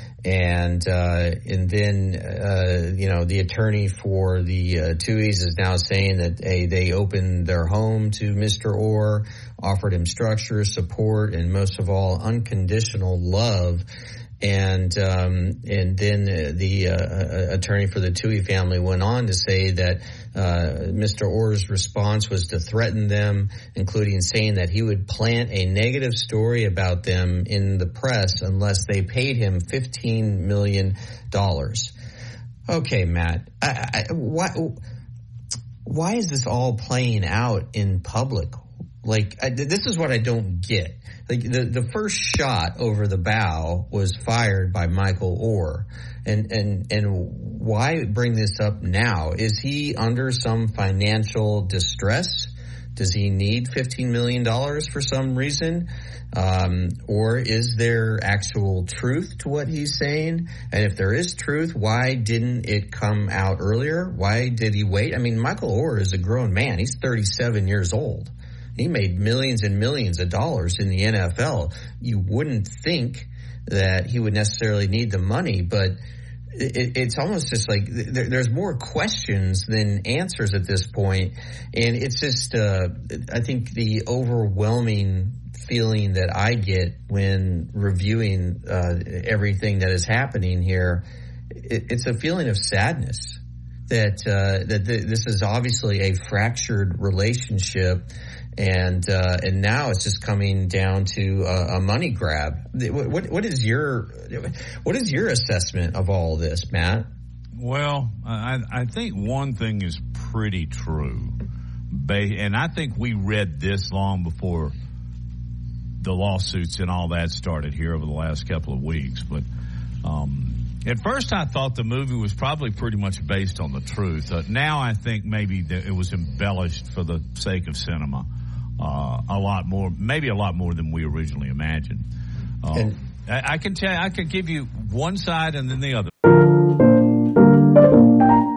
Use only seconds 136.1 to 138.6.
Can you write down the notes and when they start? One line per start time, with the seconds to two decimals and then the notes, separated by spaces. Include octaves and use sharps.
136.24 D3 F3 D4 A#4
136.80 A#2 A#3 D4 C5
137.36 D3 G3 A#3 A#4
137.76 D5
137.84 C5
137.92 A#2 A#3 D4 A#4
138.20 G5
138.29 A#5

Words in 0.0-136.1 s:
and uh, and then uh, you know the attorney for the uh, Tuohys is now saying that hey, they opened their home to Mr. Oher, offered him structure, support, and most of all unconditional love. And um, and then the uh, uh, attorney for the Tuohy family went on to say that Uh, Mr. Oher's response was to threaten them, including saying that he would plant a negative story about them in the press unless they paid him fifteen million dollars. Okay, Matt, I, I, why why is this all playing out in public? Like I, this is what I don't get. Like the the first shot over the bow was fired by Michael Oher, and and and why bring this up now? Is he under some financial distress? Does he need $15 million for some reason? Um, or is there actual truth to what he's saying? And if there is truth, why didn't it come out earlier? Why did he wait? I mean, Michael Oher is a grown man. He's 37 years old. He made millions and millions of dollars in the NFL. You wouldn't think that he would necessarily need the money, but it, it's almost just like there, there's more questions than answers at this point. point, and it's just uh, I think the overwhelming feeling that I get when reviewing uh, everything that is happening here. It, it's a feeling of sadness that uh, that th- this is obviously a fractured relationship and uh, and now it's just coming down to a, a money grab. What, what is your what is your assessment of all this, Matt? Well, I, I think one thing is pretty true, and I think we read this long before the lawsuits and all that started here over the last couple of weeks. But um, at first, I thought the movie was probably pretty much based on the truth. Uh, now, I think maybe it was embellished for the sake of cinema a lot more, maybe a lot more than we originally imagined. Uh, and, I, I, can tell, I can give you one side and then the other.